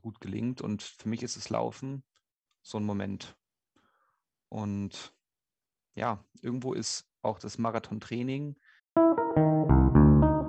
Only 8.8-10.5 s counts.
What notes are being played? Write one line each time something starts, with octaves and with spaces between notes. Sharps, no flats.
E4
A#4
D#3
C2
D2
D#4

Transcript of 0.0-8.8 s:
gut gelingt. Und für mich ist es Laufen so ein Moment. Und ja, irgendwo ist auch das Marathontraining,